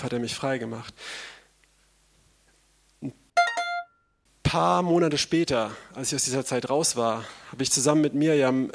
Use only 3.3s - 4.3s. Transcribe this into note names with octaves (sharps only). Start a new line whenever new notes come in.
F5
A#5
F5